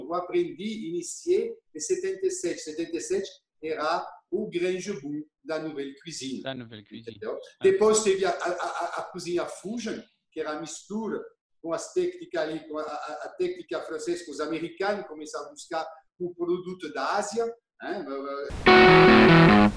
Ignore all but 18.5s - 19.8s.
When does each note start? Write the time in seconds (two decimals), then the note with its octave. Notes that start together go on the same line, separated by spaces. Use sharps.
18.67 A2 F#4
18.87 E3
19.08 A2
19.28 E3
19.48 G#2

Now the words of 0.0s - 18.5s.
eu aprendi, iniciei em 77. 77 era o grande boom da Nouvelle Cuisine. Da Nouvelle Cuisine. Entendeu? Depois teve a, a, a, cozinha Fusion, que era a mistura com as técnicas ali, com a, a, técnica francesa, que os americanos começaram a buscar um produto da Ásia, né?